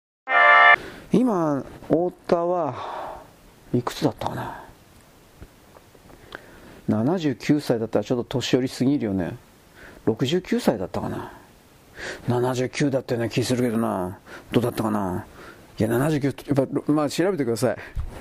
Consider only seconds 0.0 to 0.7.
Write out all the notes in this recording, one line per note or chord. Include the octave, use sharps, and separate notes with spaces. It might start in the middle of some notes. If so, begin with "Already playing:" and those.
C4 E4 A4 D5 F5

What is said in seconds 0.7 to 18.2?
今、太田はいくつだったかな？79歳だったらちょっと年寄りすぎるよね。69歳だったかな？79だったような気するけどな。どうだったかな？いや79やっぱまあ調べてください。